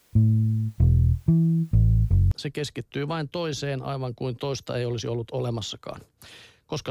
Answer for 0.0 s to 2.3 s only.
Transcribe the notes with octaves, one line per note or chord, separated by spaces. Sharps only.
A2
E1
E3
A1
F#1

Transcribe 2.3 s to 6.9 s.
se keskittyy vain toiseen aivan kuin toista ei olisi ollut olemassakaan. Koska